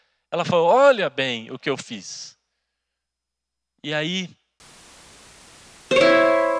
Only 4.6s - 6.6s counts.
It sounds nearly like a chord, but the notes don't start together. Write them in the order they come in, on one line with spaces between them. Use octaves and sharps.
C5 C#5 E4